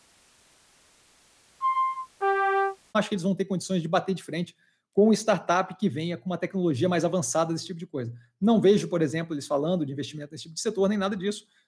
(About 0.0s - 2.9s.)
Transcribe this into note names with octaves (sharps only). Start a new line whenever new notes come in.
C6
G4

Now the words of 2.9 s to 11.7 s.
acho que eles vão ter condições de bater de frente com startup que venha com uma tecnologia mais avançada desse tipo de coisa. Não vejo, por exemplo, eles falando de investimento nesse tipo de setor, nem nada disso.